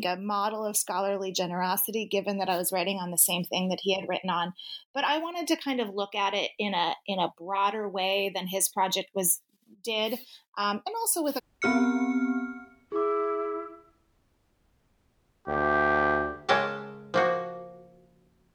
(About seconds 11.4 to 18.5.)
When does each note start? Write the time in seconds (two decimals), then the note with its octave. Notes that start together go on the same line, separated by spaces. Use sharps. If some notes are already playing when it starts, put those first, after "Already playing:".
11.62 B3 C4 G4 F6 C#7
12.92 E4 G#4 D6
15.47 D2 G4
16.49 C#3 G#3 C#4 A4 A#4 A5
17.14 F3 A#3 F#4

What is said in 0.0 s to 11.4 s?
a model of scholarly generosity, given that I was writing on the same thing that he had written on. But I wanted to kind of look at it in a in a broader way than his project was did, um, and also with a